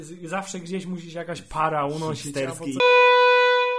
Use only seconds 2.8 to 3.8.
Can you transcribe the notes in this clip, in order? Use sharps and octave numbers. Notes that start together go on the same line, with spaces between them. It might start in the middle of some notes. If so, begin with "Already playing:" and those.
Already playing: B4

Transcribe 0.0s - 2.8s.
zawsze gdzieś musi się jakaś para unosić. Hipsterski, coś takiego.